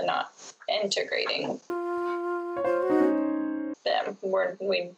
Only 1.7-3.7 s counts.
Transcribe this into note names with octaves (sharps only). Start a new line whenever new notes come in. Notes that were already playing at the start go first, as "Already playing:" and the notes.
Already playing: F4
C#5
F4 C5
F#4
D#4
C#4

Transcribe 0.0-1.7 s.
not integrating